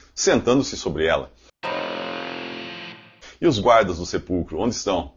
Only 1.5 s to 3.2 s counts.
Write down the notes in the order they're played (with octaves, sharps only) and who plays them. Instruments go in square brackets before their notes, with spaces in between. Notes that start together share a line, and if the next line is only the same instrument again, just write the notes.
[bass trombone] F1 [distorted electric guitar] A2 F3 [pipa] F#3 B3 D#4 [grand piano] C5 C#5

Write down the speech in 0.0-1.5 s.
sentando-se sobre ela.